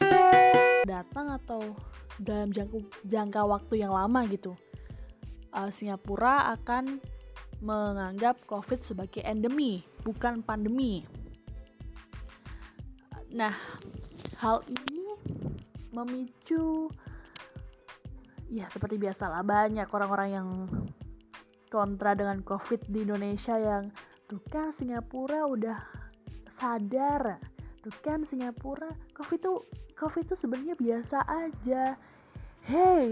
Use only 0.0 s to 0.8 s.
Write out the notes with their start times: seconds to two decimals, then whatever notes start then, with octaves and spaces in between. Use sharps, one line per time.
0.01 G4
0.11 F#4
0.32 B4
0.54 B4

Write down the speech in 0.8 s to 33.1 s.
datang atau dalam jangka, jangka waktu yang lama gitu. Uh, Singapura akan menganggap COVID sebagai endemi, bukan pandemi. Nah, hal ini memicu ya seperti biasa lah banyak orang-orang yang kontra dengan covid di Indonesia yang tuh kan Singapura udah sadar tuh kan Singapura covid tuh covid tuh sebenarnya biasa aja. Hey